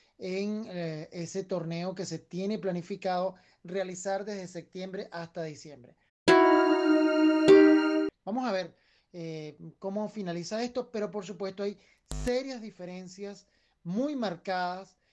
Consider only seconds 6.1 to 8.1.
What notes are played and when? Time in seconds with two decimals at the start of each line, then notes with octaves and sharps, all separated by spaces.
6.28 D#4 E4 F#4 F6
7.48 G4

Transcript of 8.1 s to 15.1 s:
Vamos a ver eh, cómo finaliza esto, pero por supuesto hay serias diferencias muy marcadas